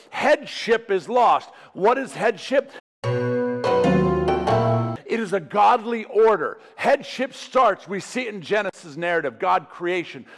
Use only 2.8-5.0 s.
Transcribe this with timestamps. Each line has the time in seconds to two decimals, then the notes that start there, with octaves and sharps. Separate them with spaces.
3.04 B2 C#5
3.64 F#2 D#4 F#4 B4 C5
3.84 D#2 F#3 C4 F4
4.28 F#4 A4 G5
4.47 A#2 A3 A#3 E4 F#4 E5 G5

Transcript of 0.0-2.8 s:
Headship is lost. What is headship?